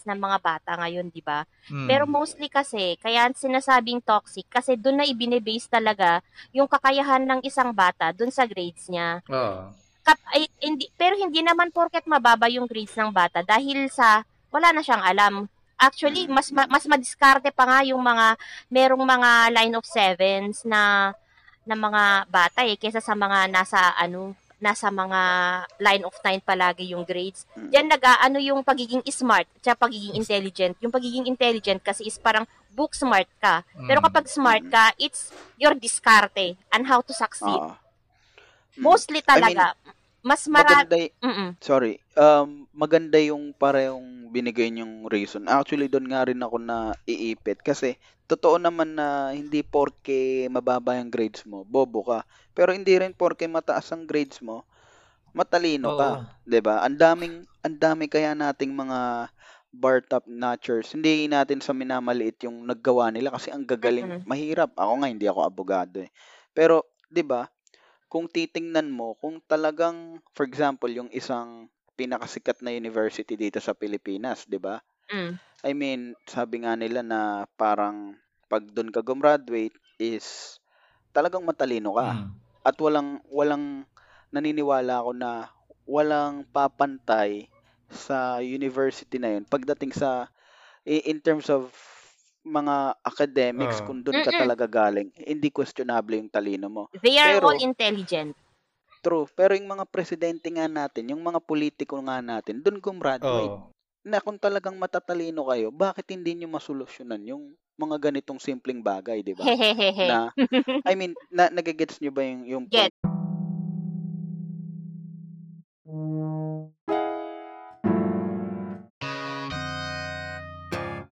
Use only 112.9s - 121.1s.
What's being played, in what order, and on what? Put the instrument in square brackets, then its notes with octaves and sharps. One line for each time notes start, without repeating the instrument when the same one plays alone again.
[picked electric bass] E3 F#3 G3
[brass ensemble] D#3
[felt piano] E4 G#4 D#5 F5 F#5
G2 A#2 F3 F#3 A3 E4
[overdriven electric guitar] C#3 [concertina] B4 D#5
[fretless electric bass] F2 D3 C4 [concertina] C5 F#5 F#6 [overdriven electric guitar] D#5
[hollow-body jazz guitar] C#2 G#2 F3 [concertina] D5 F5 G#5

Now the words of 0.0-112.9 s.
ng mga bata ngayon, di ba? Mm. Pero mostly kasi, kaya sinasabing toxic, kasi doon na ibinebase talaga yung kakayahan ng isang bata doon sa grades niya. Oh. Kap, ay, hindi, pero hindi naman porket mababa yung grades ng bata dahil sa wala na siyang alam. Actually, mas ma- mas madiskarte pa nga yung mga merong mga line of sevens na na mga bata eh kaysa sa mga nasa ano nasa mga line of nine palagi yung grades. Diyan nag-aano yung pagiging smart at pagiging intelligent. Yung pagiging intelligent kasi is parang book smart ka. Pero Mm. kapag smart ka, it's your diskarte and how to succeed. Mm. Mostly talaga. Mas marami. Maganda, y- Mm-mm. sorry, um, maganda yung parehong binigay niyong reason. Actually, doon nga rin ako na iipit. Kasi, totoo naman na hindi porke mababa yung grades mo, bobo ka. Pero hindi rin porke mataas ang grades mo, matalino ka. Oo. 'Di ba? Ang daming ang dami kaya nating mga bar top notchers. Hindi natin sa minamaliit yung naggawa nila kasi ang gagaling. Mahirap. Ako nga hindi ako abogado eh. Pero 'di ba? Kung titingnan mo, kung talagang for example, yung isang pinakasikat na university dito sa Pilipinas, 'di ba? Mm. I mean, sabi nga nila na parang pag doon ka gumraduate is talagang matalino ka Mm. at walang walang naniniwala ako na walang papantay sa university na yun pagdating sa i- in terms of mga academics Oo. kung doon ka talaga galing hindi questionable yung talino mo They are Pero- all intelligent. true pero yung mga presidente nga natin yung mga politiko nga natin doon gumraduate Oh. na kung talagang matatalino kayo bakit hindi nyo masolusyonan yung mga ganitong simpleng bagay di ba na I mean na nagagets nyo ba yung yung point